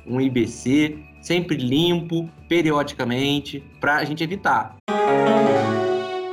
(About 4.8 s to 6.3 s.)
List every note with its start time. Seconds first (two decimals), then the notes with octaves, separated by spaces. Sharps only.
4.88 G#3 G4
4.98 G#4
5.07 C#3 A#4
5.18 A#4
5.26 A3 A4
5.37 G#4
5.46 A2 G4
5.56 F#4